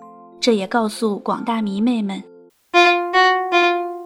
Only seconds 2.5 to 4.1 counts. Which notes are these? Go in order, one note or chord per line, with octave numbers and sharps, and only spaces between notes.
F4
F#4
F4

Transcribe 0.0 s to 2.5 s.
这也告诉广大迷妹们：